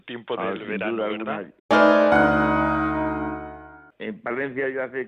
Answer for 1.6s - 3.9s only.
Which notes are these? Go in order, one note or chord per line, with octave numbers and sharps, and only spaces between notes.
A3 D#4 B4 C5 D5 G#5 F6
D2 D#4 F#5 F#6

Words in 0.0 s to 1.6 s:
tiempo ah, del verano, ¿verdad?